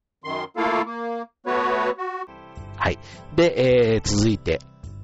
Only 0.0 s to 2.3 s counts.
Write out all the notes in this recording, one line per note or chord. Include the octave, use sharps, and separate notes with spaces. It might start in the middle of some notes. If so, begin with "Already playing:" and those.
F#2 D#3 C6
A3 A#3 E4 F4 A4 F5
A#3
A3 B3 F#4 B4 C#5
F#4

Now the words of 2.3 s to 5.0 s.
はい。で、えー、続いて。